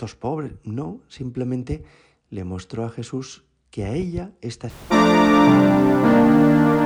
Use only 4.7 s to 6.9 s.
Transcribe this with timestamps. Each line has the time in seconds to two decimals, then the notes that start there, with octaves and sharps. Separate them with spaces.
4.90 F3 A3 D4 A#5 D6
5.46 C3 G3 D4
6.02 D#3 A#3 D4